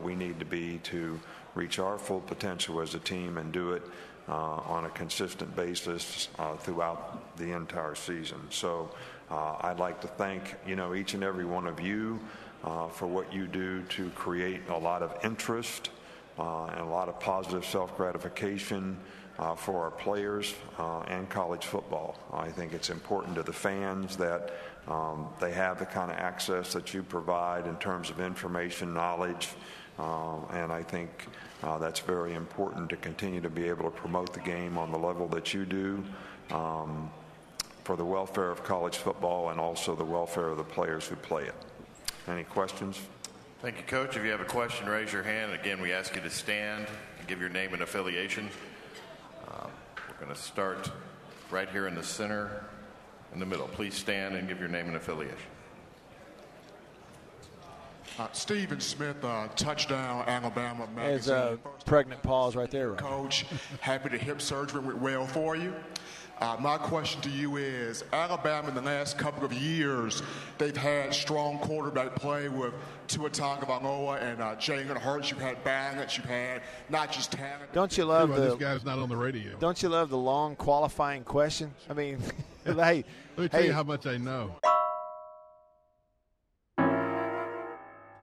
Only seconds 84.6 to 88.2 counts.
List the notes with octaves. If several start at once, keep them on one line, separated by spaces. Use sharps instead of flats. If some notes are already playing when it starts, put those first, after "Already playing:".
D#5 F5 B5 C#6 E6
G#1 E3 C#4 E4 F4 A#4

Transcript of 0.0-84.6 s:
we need to be to reach our full potential as a team and do it uh, on a consistent basis uh, throughout the entire season. So uh, I'd like to thank you know each and every one of you uh, for what you do to create a lot of interest uh, and a lot of positive self gratification. Uh, for our players uh, and college football. I think it's important to the fans that um, they have the kind of access that you provide in terms of information, knowledge, uh, and I think uh, that's very important to continue to be able to promote the game on the level that you do. Um, for the welfare of college football and also the welfare of the players who play it. Any questions? Thank you, Coach. If you have a question, raise your hand. Again, we ask you to stand and give your name and affiliation. Um, we're going to start right here in the center, in the middle. Please stand and give your name and affiliation. Uh, Stephen Smith, uh, touchdown Alabama There's magazine. a pregnant pause right there. Right? Coach, happy the hip surgery went well for you. Uh, my question to you is Alabama in the last couple of years, they've had strong quarterback play with Tua Tagovailoa and uh, Jalen Hurts. You've had balance. You've had not just talent. Don't you love Well, the this guy's not on the radio. Don't you love the long qualifying question? I mean, hey, Let me tell hey, you how much I know.